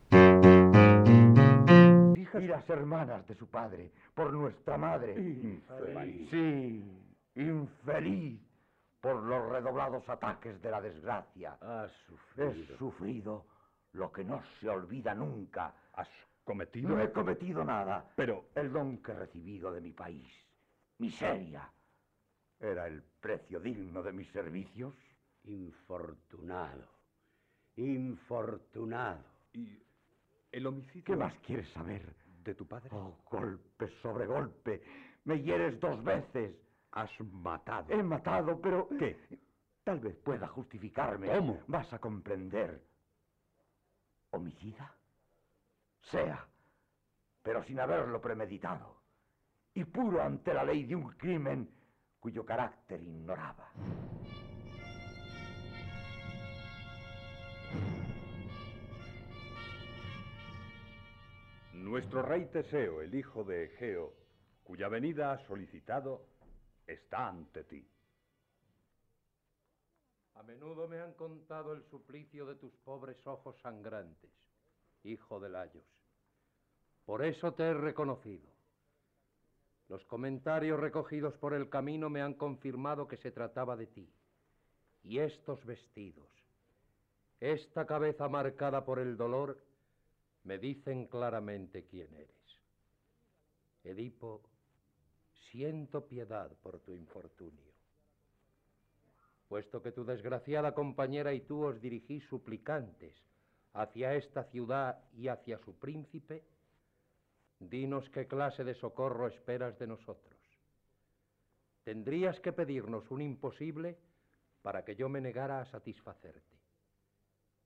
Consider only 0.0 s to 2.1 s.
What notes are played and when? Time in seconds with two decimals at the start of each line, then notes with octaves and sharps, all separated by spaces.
0.12 F#2
0.43 F#2
0.74 G#2
1.06 A#2
1.36 C#3
1.68 F3